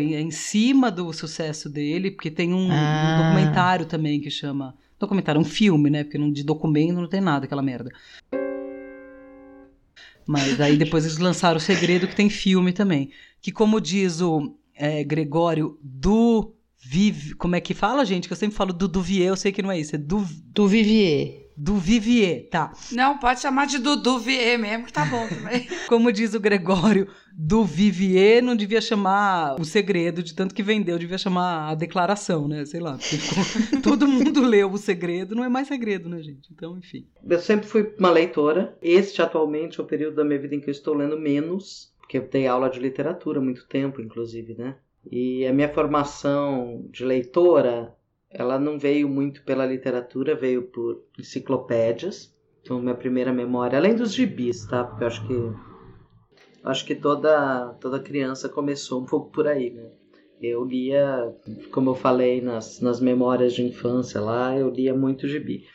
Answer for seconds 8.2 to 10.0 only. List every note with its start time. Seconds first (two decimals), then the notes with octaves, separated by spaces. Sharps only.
8.32 C#4 G4 C5 C#5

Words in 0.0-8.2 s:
Em, em cima do sucesso dele, porque tem um, ah. um documentário também que chama documentário, um filme, né? Porque não, de documento não tem nada, aquela merda.